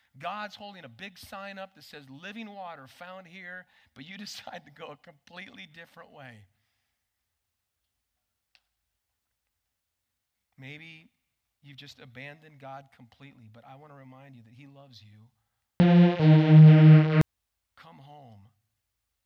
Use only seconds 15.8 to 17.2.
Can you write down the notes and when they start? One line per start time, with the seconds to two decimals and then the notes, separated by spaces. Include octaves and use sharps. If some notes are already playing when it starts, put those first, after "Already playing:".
Already playing: F3
16.19 D#3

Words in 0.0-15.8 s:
God's holding a big sign up that says living water found here, but you decide to go a completely different way. Maybe you've just abandoned God completely, but I want to remind you that He loves you.